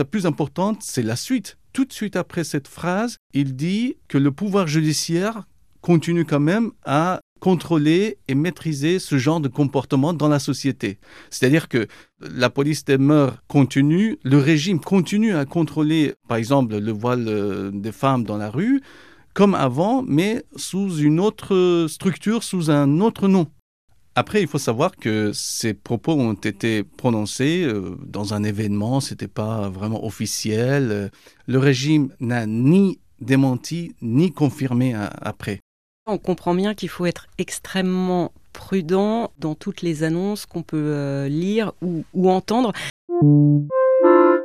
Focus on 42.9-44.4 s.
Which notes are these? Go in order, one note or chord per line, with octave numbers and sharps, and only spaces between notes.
F4
D3
C5
D4 E4 F4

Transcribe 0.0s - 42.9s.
plus importante, c'est la suite. Tout de suite après cette phrase, il dit que le pouvoir judiciaire continue quand même à contrôler et maîtriser ce genre de comportement dans la société. C'est-à-dire que la police des mœurs continue, le régime continue à contrôler, par exemple, le voile euh, des femmes dans la rue, comme avant, mais sous une autre structure, sous un autre nom. Après, il faut savoir que ces propos ont été prononcés euh, dans un événement, c'était pas vraiment officiel. Le régime n'a ni démenti ni confirmé après. On comprend bien qu'il faut être extrêmement prudent dans toutes les annonces qu'on peut euh, lire ou, entendre.